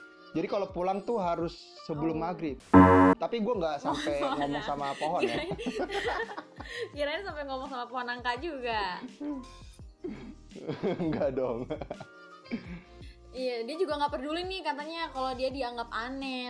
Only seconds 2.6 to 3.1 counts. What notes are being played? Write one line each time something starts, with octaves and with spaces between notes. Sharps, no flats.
F#2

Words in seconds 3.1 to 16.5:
Tapi gue nggak sampai ngomong sama pohon ya. kirain kirain sampai ngomong sama pohon nangka juga Enggak dong. Iya, dia juga nggak peduli nih katanya kalau dia dianggap aneh.